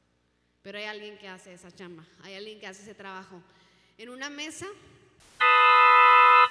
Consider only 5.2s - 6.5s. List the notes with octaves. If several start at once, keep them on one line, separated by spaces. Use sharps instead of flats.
B4 A5 B5 C6 D#6 E6